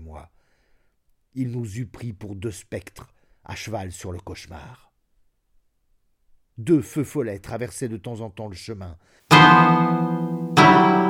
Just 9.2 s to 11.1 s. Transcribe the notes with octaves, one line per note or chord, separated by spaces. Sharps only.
E3 F3 B3 C5
F#3 G3 E4